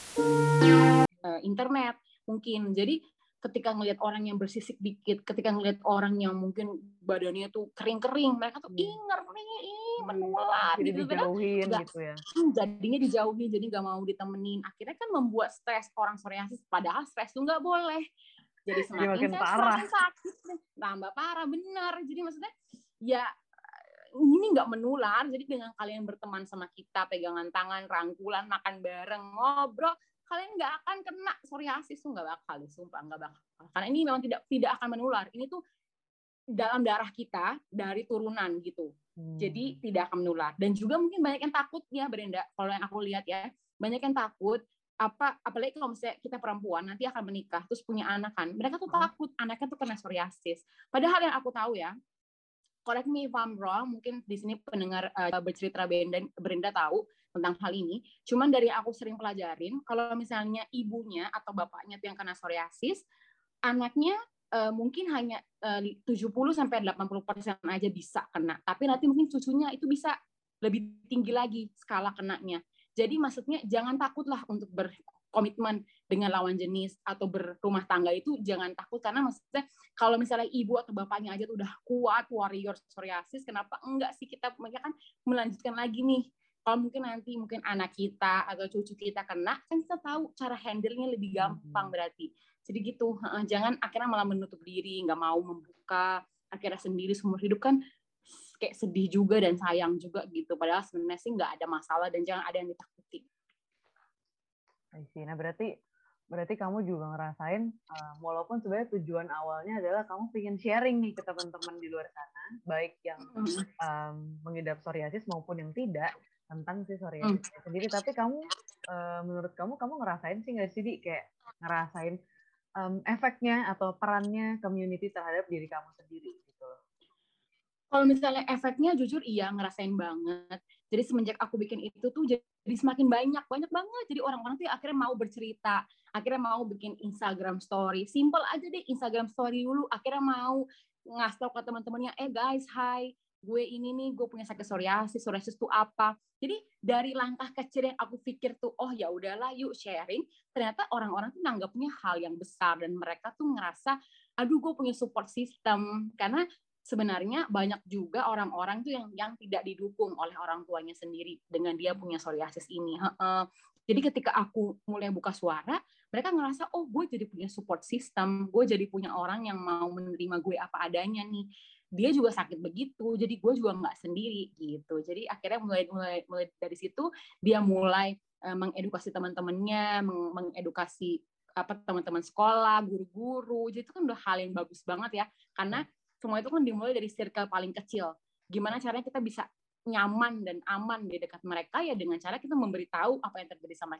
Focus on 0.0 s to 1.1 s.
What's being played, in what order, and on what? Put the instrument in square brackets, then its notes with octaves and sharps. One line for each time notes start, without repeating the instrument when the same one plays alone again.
[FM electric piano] D3 [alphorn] A#4
[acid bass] C4 [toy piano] E4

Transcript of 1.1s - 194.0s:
uh, internet mungkin. Jadi ketika ngelihat orang yang bersisik dikit, ketika ngelihat orang yang mungkin badannya tuh kering-kering, mereka tuh inger nih, ih, menular jadi gitu, dijauhin gitu ya. Hmm, jadinya dijauhi, jadi nggak mau ditemenin. Akhirnya kan membuat stres orang psoriasis, padahal stres tuh nggak boleh. Jadi semakin makin stres, parah. semakin sakit, tambah parah, benar. Jadi maksudnya ya ini nggak menular. Jadi dengan kalian berteman sama kita, pegangan tangan, rangkulan, makan bareng, ngobrol, kalian nggak akan kena. Psoriasis tuh nggak bakal sumpah nggak bakal. Karena ini memang tidak tidak akan menular. Ini tuh dalam darah kita dari turunan gitu. Hmm. jadi tidak akan menular. Dan juga mungkin banyak yang takut ya Brenda. Kalau yang aku lihat ya banyak yang takut apa apalagi kalau misalnya kita perempuan nanti akan menikah terus punya anak kan. Mereka tuh hmm. takut anaknya tuh kena psoriasis. Padahal yang aku tahu ya correct me if I'm wrong, mungkin di sini pendengar uh, bercerita Brenda, Brenda tahu tentang hal ini. Cuman dari aku sering pelajarin, kalau misalnya ibunya atau bapaknya yang kena psoriasis, anaknya uh, mungkin hanya uh, 70 sampai 80 persen aja bisa kena, tapi nanti mungkin cucunya itu bisa lebih tinggi lagi skala kenanya. Jadi maksudnya jangan takutlah untuk ber komitmen dengan lawan jenis atau berumah tangga itu jangan takut. Karena maksudnya kalau misalnya ibu atau bapaknya aja udah kuat warrior psoriasis kenapa enggak sih kita mereka kan melanjutkan lagi nih. Kalau mungkin nanti mungkin anak kita atau cucu kita kena kan kita tahu cara handle-nya lebih gampang hmm. berarti. Jadi gitu jangan akhirnya malah menutup diri nggak mau membuka akhirnya sendiri seumur hidup kan kayak sedih juga dan sayang juga gitu. Padahal sebenarnya sih nggak ada masalah dan jangan ada yang ditakuti I Nah berarti berarti kamu juga ngerasain uh, walaupun sebenarnya tujuan awalnya adalah kamu pengen sharing nih ke teman-teman di luar sana, baik yang um, mengidap psoriasis maupun yang tidak tentang si psoriasis mm. sendiri. Tapi kamu uh, menurut kamu kamu ngerasain sih nggak sih di kayak ngerasain um, efeknya atau perannya community terhadap diri kamu sendiri gitu loh. Kalau misalnya efeknya jujur iya ngerasain banget. Jadi semenjak aku bikin itu tuh jadi semakin banyak, banyak banget. Jadi orang-orang tuh akhirnya mau bercerita, akhirnya mau bikin Instagram story. Simple aja deh Instagram story dulu, akhirnya mau ngasih tau ke teman-temannya, eh guys, hai, gue ini nih, gue punya sakit psoriasis, psoriasis tuh apa. Jadi dari langkah kecil yang aku pikir tuh, oh ya udahlah yuk sharing, ternyata orang-orang tuh nanggapnya hal yang besar dan mereka tuh ngerasa, aduh gue punya support system. Karena sebenarnya banyak juga orang-orang tuh yang yang tidak didukung oleh orang tuanya sendiri dengan dia punya psoriasis ini. Jadi ketika aku mulai buka suara, mereka ngerasa oh gue jadi punya support system, gue jadi punya orang yang mau menerima gue apa adanya nih. Dia juga sakit begitu, jadi gue juga nggak sendiri gitu. Jadi akhirnya mulai mulai mulai dari situ dia mulai uh, mengedukasi teman-temannya, mengedukasi apa teman-teman sekolah, guru-guru. Jadi itu kan udah hal yang bagus banget ya. Karena semua itu kan dimulai dari circle paling kecil. Gimana caranya kita bisa nyaman dan aman di dekat mereka ya dengan cara kita memberitahu apa yang terjadi sama